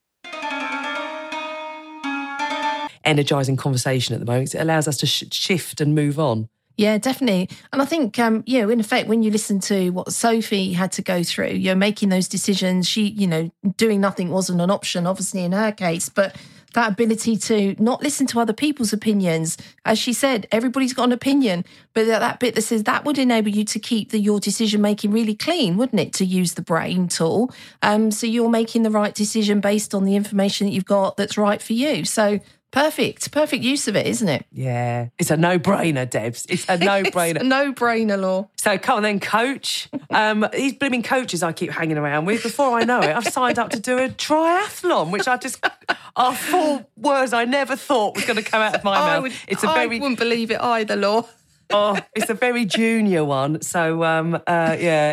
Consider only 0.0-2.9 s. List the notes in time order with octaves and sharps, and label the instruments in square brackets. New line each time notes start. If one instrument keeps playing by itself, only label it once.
[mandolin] F4
D#4
D4
C#4
C4
C#4
D4
D#4
D#4
C#4
D4
D#4
D4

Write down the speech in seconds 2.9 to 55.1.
energizing conversation at the moment. It allows us to sh- shift and move on. Yeah, definitely. And I think, um, you know, in effect, when you listen to what Sophie had to go through, you're making those decisions. She, you know, doing nothing wasn't an option, obviously, in her case, but that ability to not listen to other people's opinions. As she said, everybody's got an opinion, but that bit that says that would enable you to keep the, your decision making really clean, wouldn't it? To use the brain tool. Um, so you're making the right decision based on the information that you've got that's right for you. So Perfect. Perfect use of it, isn't it? Yeah. It's a no brainer, Debs. It's a no brainer. no brainer, law. So come on then, coach. Um, these blooming coaches I keep hanging around with, before I know it, I've signed up to do a triathlon, which I just are four words I never thought was going to come out of my mouth. Would, it's a very I wouldn't believe it either, Law oh, it's a very junior one. So um, uh, yeah.